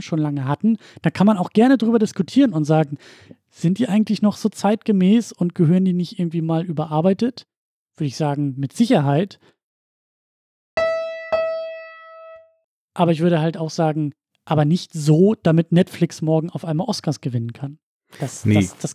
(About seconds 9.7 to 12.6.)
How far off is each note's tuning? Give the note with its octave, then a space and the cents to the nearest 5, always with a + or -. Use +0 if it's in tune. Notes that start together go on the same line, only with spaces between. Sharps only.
E5 -15
E5 -25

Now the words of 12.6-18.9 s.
Aber ich würde halt auch sagen, aber nicht so, damit Netflix morgen auf einmal Oscars gewinnen kann. Das, nee. das, das